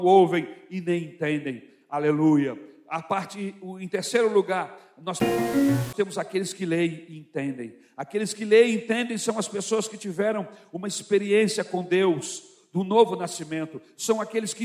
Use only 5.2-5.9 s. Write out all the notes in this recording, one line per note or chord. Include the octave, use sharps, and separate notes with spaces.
A#3 F4
A#3
C#4
B2